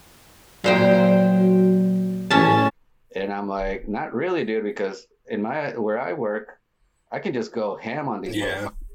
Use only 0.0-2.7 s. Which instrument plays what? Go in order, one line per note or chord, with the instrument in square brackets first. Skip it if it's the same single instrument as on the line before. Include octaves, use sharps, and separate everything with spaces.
[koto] A#2 C5 G5 [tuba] F#3
[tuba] A1 [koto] C#4 A5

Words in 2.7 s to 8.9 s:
And i'm like not really dude because in my where i work i can just go ham on these Yeah.